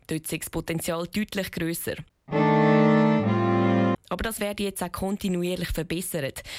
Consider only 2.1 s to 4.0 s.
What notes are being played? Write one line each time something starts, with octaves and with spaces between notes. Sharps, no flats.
D#3 A3 D4 A4
A2 G3 C4 F4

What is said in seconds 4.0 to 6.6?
Aber das wird jetzt auch kontinuierlich verbessert.